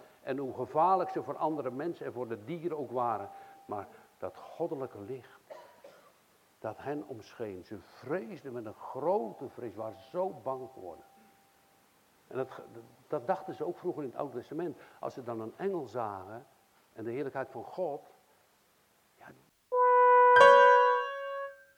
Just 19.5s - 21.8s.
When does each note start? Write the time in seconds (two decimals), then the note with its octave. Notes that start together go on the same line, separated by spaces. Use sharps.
19.73 B4
20.36 C#5 G6